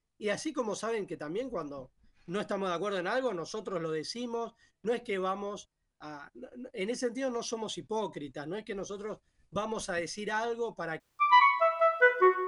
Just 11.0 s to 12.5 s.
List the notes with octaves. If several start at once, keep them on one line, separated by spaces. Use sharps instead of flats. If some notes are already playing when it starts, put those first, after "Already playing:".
D6
B5
C#6
E5
E5
B4
F#4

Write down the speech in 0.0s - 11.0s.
y así como saben que también cuando no estamos de acuerdo en algo, nosotros lo decimos, no es que vamos a... En ese sentido no somos hipócritas, no es que nosotros vamos a decir algo para